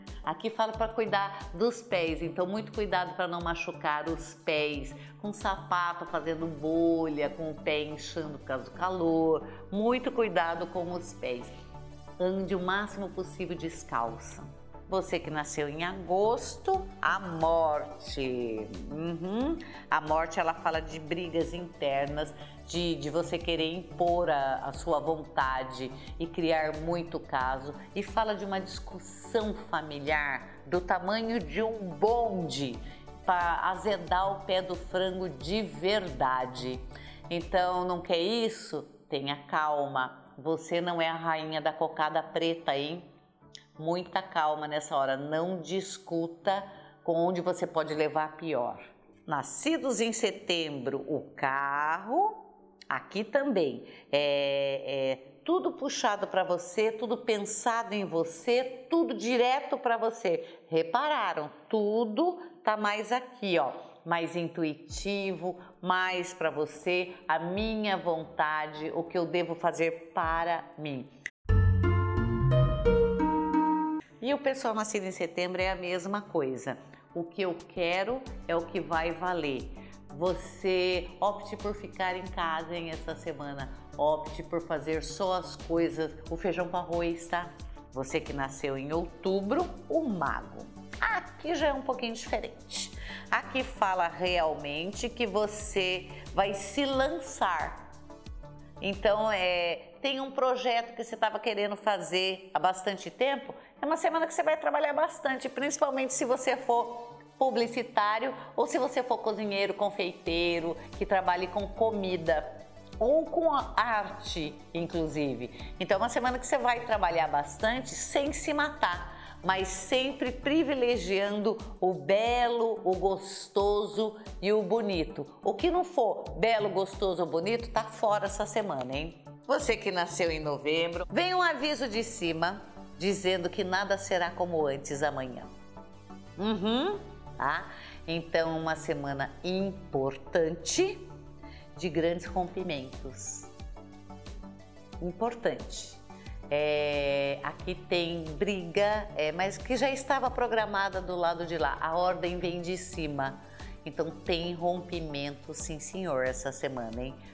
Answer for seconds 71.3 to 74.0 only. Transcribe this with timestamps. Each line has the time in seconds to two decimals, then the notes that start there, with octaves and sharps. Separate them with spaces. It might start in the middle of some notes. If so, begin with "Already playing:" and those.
71.49 F#2 A4
71.83 F4
72.17 A#2 F4
72.40 C3
72.51 D#5
72.63 D#3
72.85 F#3 A#4
73.19 D#4
73.53 D#4